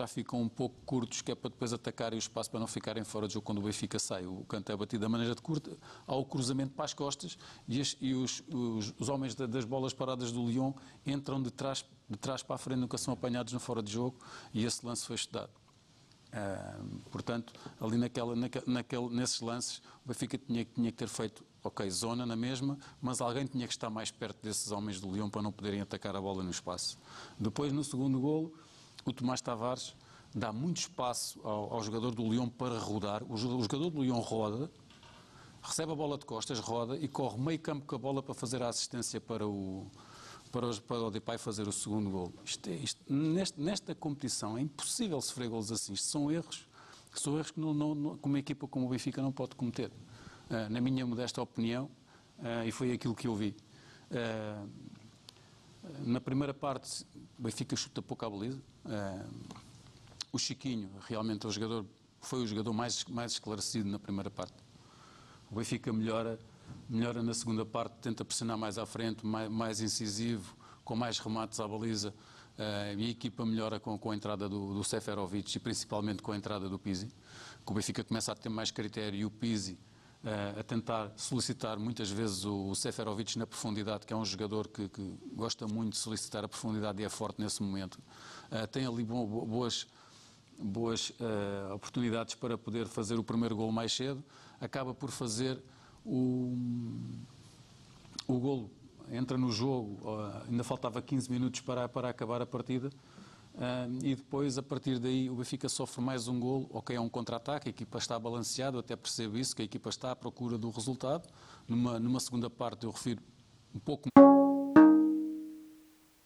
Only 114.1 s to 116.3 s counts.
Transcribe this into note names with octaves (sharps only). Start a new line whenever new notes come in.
C#4
D#4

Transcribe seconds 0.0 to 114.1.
já ficam um pouco curtos, que é para depois atacarem o espaço para não ficarem fora de jogo quando o Benfica sai. O canto é batido da maneira de curta, há o cruzamento para as costas e, as, e os, os, os, homens das bolas paradas do Lyon entram de trás, de trás para a frente, nunca são apanhados no fora de jogo e esse lance foi estudado. Uh, portanto, ali naquela, naquele, nesses lances, o Benfica tinha, tinha que ter feito ok, zona na mesma, mas alguém tinha que estar mais perto desses homens do Leão para não poderem atacar a bola no espaço. Depois, no segundo golo, o Tomás Tavares dá muito espaço ao, ao jogador do Leão para rodar. O, o jogador do Leão roda, recebe a bola de costas, roda e corre meio campo com a bola para fazer a assistência para o, para, os, para o Depay fazer o segundo gol. Isto é, isto, neste, nesta competição é impossível sofrer golos assim. Isto são erros, são erros que não, não, uma equipa como o Benfica não pode cometer. Eh, na minha modesta opinião, eh, e foi aquilo que eu vi. Eh, na primeira parte, o Benfica chuta pouco à baliza. o Chiquinho, realmente, é o jogador, foi o jogador mais, mais esclarecido na primeira parte. O Benfica melhora, melhora na segunda parte, tenta pressionar mais à frente, mais, mais incisivo, com mais remates à baliza. Uh, e a equipa melhora com, com a entrada do, do Seferovic e principalmente com a entrada do Pizzi. O Benfica começa a ter mais critério e o Pizzi a tentar solicitar muitas vezes o Seferovic na profundidade, que é um jogador que, que gosta muito de solicitar a profundidade e é forte nesse momento. Uh, tem ali boas, boas uh, oportunidades para poder fazer o primeiro gol mais cedo, acaba por fazer o, o golo entra no jogo, ainda faltava 15 minutos para, para acabar a partida. E depois, a partir daí, o Benfica sofre mais um gol. Ok, é um contra-ataque, a equipa está balanceada, até percebo isso, que a equipa está à procura do resultado. Numa, numa segunda parte, eu refiro um pouco